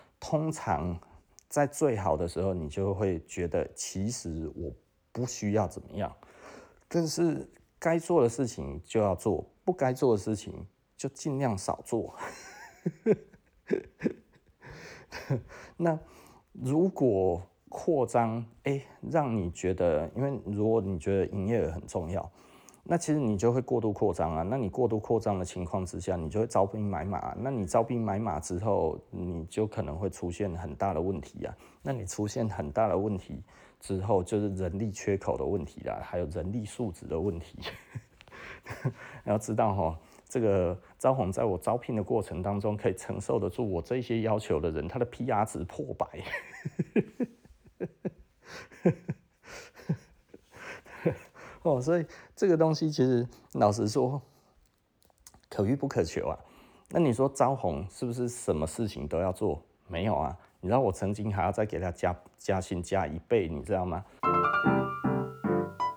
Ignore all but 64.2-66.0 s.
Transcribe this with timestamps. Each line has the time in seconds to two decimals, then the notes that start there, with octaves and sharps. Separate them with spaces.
64.23 F2 D3 F3 C6 E6
64.34 C6 E6
64.43 D6 F6
64.53 D6 F6
64.64 E2 C3 G3
65.04 D2 C3 G3
65.44 G2 D3 F3
65.80 B5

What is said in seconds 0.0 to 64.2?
通常在最好的时候，你就会觉得其实我不需要怎么样，但是该做的事情就要做，不该做的事情就尽量少做。那如果扩张，哎，让你觉得，因为如果你觉得营业额很重要，那其实你就会过度扩张啊。那你过度扩张的情况之下，你就会招兵买马。那你招兵买马之后，你就可能会出现很大的问题啊。那你出现很大的问题之后，就是人力缺口的问题啦，还有人力素质的问题。要知道哈。这个招红在我招聘的过程当中，可以承受得住我这些要求的人，他的 PR 值破百。哦，所以这个东西其实老实说，可遇不可求啊。那你说招红是不是什么事情都要做？没有啊。你知道我曾经还要再给他加加薪加一倍，你知道吗？